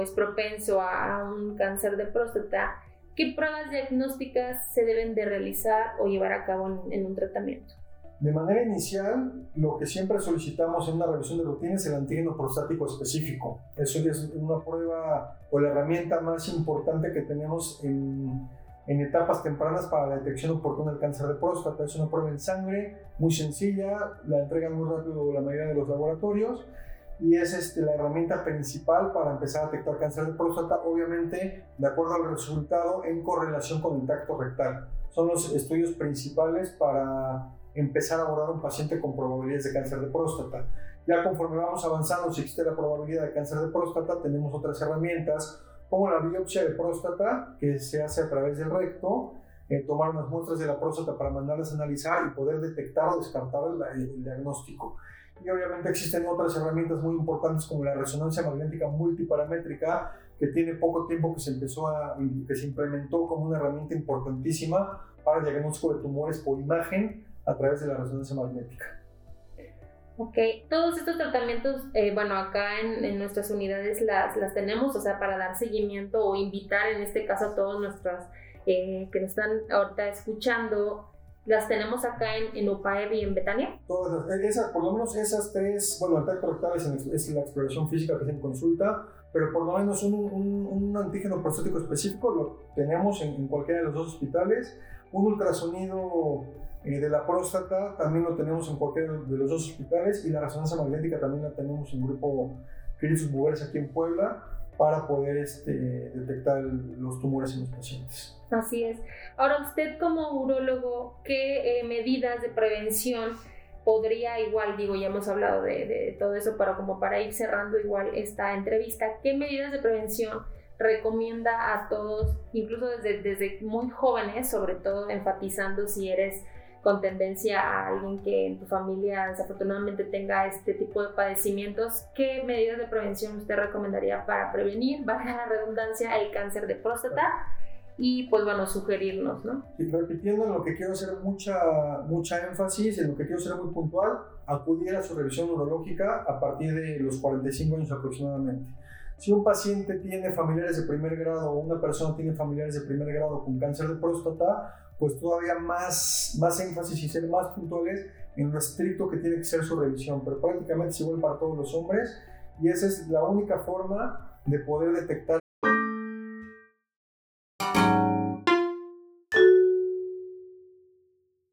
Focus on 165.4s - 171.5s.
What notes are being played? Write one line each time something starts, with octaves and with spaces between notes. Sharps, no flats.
A3 D6 G6 A#6
G3 F#4
G#2 F#3 C#4 F#4 D7
F4
F#4 A4 A6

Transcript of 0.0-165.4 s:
es propenso a un cáncer de próstata, ¿qué pruebas diagnósticas se deben de realizar o llevar a cabo en, en un tratamiento? De manera inicial, lo que siempre solicitamos en una revisión de rutina es el antígeno prostático específico. Eso es una prueba o la herramienta más importante que tenemos en, etapas tempranas para la detección oportuna del cáncer de próstata. Es una prueba en sangre muy sencilla, la entregan muy rápido la mayoría de los laboratorios y es este, la herramienta principal para empezar a detectar cáncer de próstata, obviamente de acuerdo al resultado en correlación con el tacto rectal. Son los estudios principales para empezar a abordar un paciente con probabilidades de cáncer de próstata. Ya conforme vamos avanzando, si existe la probabilidad de cáncer de próstata, tenemos otras herramientas como la biopsia de próstata, que se hace a través del recto, eh, tomar unas muestras de la próstata para mandarlas a analizar y poder detectar o descartar el, el diagnóstico. Y obviamente existen otras herramientas muy importantes como la resonancia magnética multiparamétrica, que tiene poco tiempo que se empezó a, que se implementó como una herramienta importantísima para el diagnóstico de tumores por imagen a través de la resonancia magnética. Ok, todos estos tratamientos, eh, bueno, acá en, en, nuestras unidades las, las tenemos, o sea, para dar seguimiento o invitar en este caso a todos nuestros eh, que nos están ahorita escuchando las tenemos acá en, en UPAEB y en Betania. Todas esas, por lo menos esas tres, bueno, el tacto rectal es, es, la exploración física que se consulta, pero por lo menos un, un, un antígeno prostático específico lo tenemos en, en, cualquiera de los dos hospitales. Un ultrasonido eh, de la próstata también lo tenemos en cualquiera de los dos hospitales y la resonancia magnética también la tenemos en grupo Crisis Mujeres aquí en Puebla para poder este, detectar los tumores en los pacientes. Así es. Ahora, usted como urólogo, ¿qué eh, medidas de prevención podría igual, digo, ya hemos hablado de, de, todo eso, pero como para ir cerrando igual esta entrevista, ¿qué medidas de prevención recomienda a todos, incluso desde, desde muy jóvenes, sobre todo enfatizando si eres con tendencia a alguien que en tu familia desafortunadamente tenga este tipo de padecimientos, ¿qué medidas de prevención usted recomendaría para prevenir, bajar la redundancia, el cáncer de próstata? y pues bueno, sugerirnos, ¿no? Y repitiendo en lo que quiero hacer mucha, mucha énfasis, en lo que quiero ser muy puntual, acudir a su revisión neurológica a partir de los 45 años aproximadamente. Si un paciente tiene familiares de primer grado o una persona tiene familiares de primer grado con cáncer de próstata, pues todavía más, más énfasis y ser más puntuales en lo estricto que tiene que ser su revisión, pero prácticamente es igual para todos los hombres y esa es la única forma de poder detectar